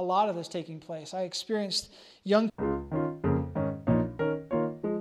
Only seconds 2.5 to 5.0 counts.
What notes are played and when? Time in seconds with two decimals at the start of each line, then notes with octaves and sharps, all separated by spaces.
2.58 C#2 C#3 G#3 F4
2.91 D#3 C#4 F4
3.24 F2 C#3 A#3
3.55 G#2 D#3 C#4
3.87 A#1 A#2 A#3 D#4 C#5
4.19 D#3 C#4 A#4
4.51 D#3 A#3 F4 C#5
4.83 F3 G#3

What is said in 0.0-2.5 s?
lot of this taking place. I experienced young